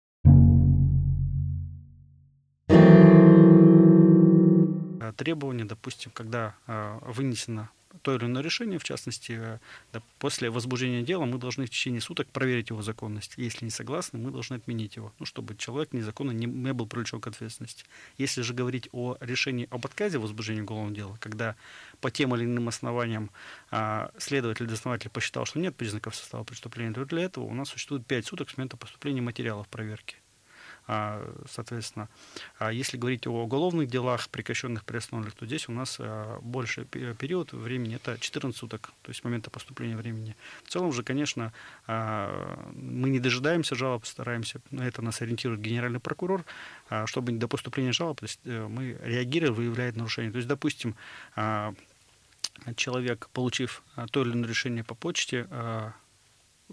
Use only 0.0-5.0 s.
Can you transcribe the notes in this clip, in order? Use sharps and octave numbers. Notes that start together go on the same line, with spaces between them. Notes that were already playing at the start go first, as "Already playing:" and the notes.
F1 C#3 A#3 C#4
D#3 E3 F#3 A3 C4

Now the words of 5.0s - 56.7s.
требования, допустим, когда вынесено то или иное решение, в частности, э, да, после возбуждения дела мы должны в течение суток проверить его законность. Если не согласны, мы должны отменить его, ну, чтобы человек незаконно не, не был привлечен к ответственности. Если же говорить о решении об отказе возбуждения уголовного дела, когда по тем или иным основаниям а, следователь или дознаватель посчитал, что нет признаков состава преступления, то для этого у нас существует 5 суток с момента поступления материалов проверки. А, соответственно, а если говорить о уголовных делах, прекращенных приостановленных, то здесь у нас а, больше период времени, это 14 суток, то есть момента поступления времени. В целом же, конечно, мы не дожидаемся жалоб, стараемся, на это нас ориентирует генеральный прокурор, чтобы до поступления жалоб то есть э, мы реагируем, выявляем нарушение. То есть, допустим, человек, получив то или иное решение по почте,